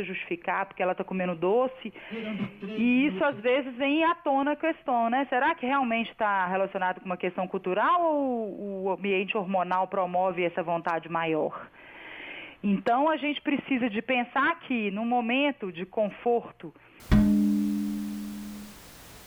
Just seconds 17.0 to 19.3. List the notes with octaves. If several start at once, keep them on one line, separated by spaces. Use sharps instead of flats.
G#3 D4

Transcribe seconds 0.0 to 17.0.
justificar porque ela está comendo doce. E isso às vezes vem à tona a questão, né? Será que realmente está relacionado com uma questão cultural ou o ambiente hormonal promove essa vontade maior? Então a gente precisa de pensar que no momento de conforto,